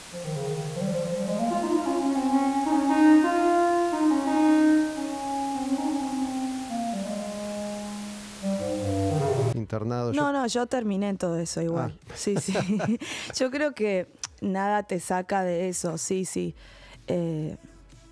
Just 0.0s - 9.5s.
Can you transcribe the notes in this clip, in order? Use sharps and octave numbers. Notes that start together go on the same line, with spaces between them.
F3
D#3
C#3
D#3
F3
G3
F3
F3
G3
G#3
A#3
F4
D#4
F4
C#4
C#4
C4
C#4
C#4
D#4
C#4
D#4
F4
D#4
C#4
D#4
C#4
C4
C#4
D#4
C#4
C4
A#3
G3
G#3
G3
G#2
G2
D#3
C#3
C3
A#2